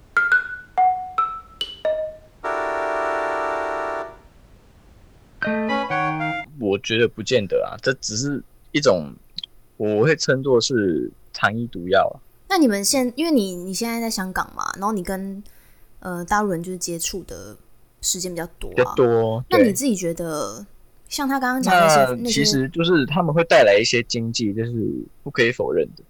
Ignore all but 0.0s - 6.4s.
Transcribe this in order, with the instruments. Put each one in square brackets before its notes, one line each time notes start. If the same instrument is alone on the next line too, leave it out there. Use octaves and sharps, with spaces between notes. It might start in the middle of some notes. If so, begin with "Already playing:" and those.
[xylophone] F6
F#6
F#5
E6
F#7
D#5
[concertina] D4 E4 F#4 G4 A4 A#4
[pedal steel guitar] A3 D#5 G6
[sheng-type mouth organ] C#4 B5 [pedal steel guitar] B4
[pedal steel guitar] D#3 G5 [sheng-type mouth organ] C#5 F#5
[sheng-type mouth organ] F5